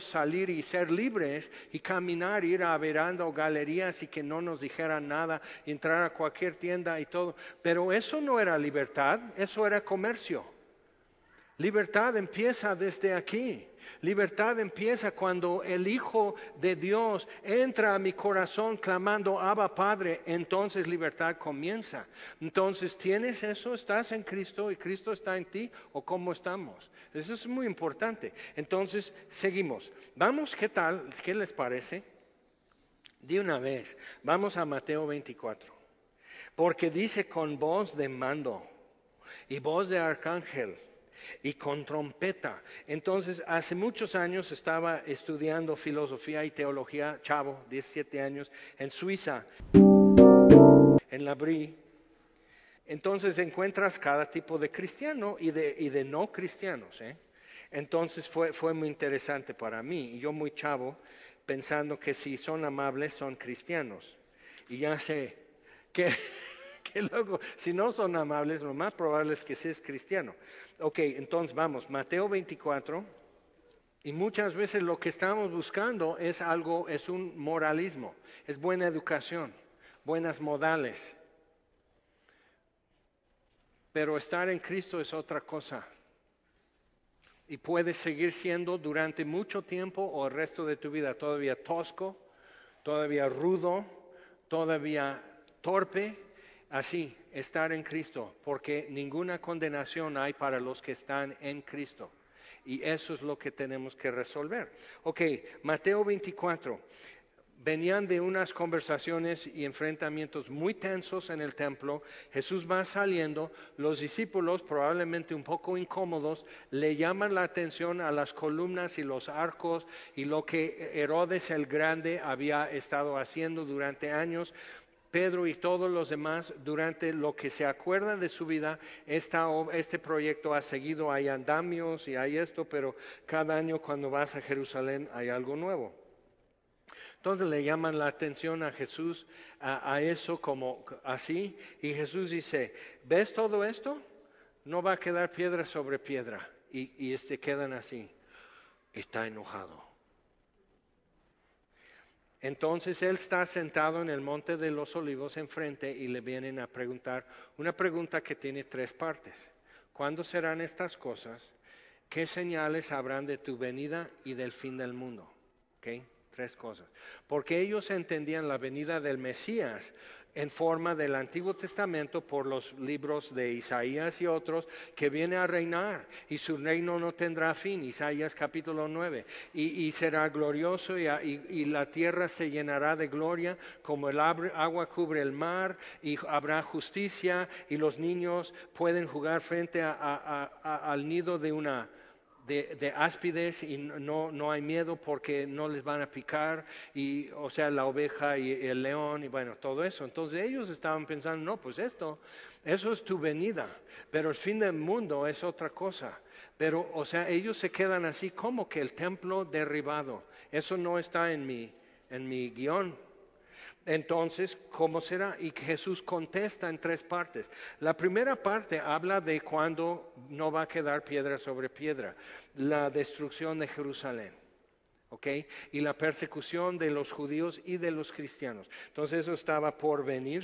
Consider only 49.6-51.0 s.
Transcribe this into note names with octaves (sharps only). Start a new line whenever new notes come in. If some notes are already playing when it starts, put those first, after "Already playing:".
G3 C4 D4 G4
C4 F#4 A#4 D5
C#3 C#4 D4 E4 A4 A#4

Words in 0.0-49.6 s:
salir y ser libres y caminar, ir a veranda o galerías y que no nos dijeran nada, entrar a cualquier tienda y todo. Pero eso no era libertad, eso era comercio. Libertad empieza desde aquí. Libertad empieza cuando el Hijo de Dios entra a mi corazón clamando, Abba Padre, entonces libertad comienza. Entonces, ¿tienes eso? ¿Estás en Cristo y Cristo está en ti? ¿O cómo estamos? Eso es muy importante. Entonces, seguimos. Vamos, ¿qué tal? ¿Qué les parece? De una vez, vamos a Mateo 24. Porque dice con voz de mando y voz de arcángel y con trompeta. Entonces, hace muchos años estaba estudiando filosofía y teología, chavo, 17 años, en Suiza,